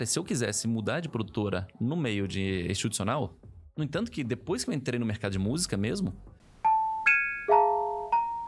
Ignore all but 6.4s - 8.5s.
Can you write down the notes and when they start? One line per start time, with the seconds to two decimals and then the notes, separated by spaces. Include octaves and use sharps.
6.65 A5
7.06 F6 G#6 C#7 D#7 E7
7.48 G#4 E5 F5 A5 A#5
8.12 A#5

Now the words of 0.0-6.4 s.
Se eu quisesse mudar de produtora no meio de institucional, no entanto, que depois que eu entrei no mercado de música mesmo,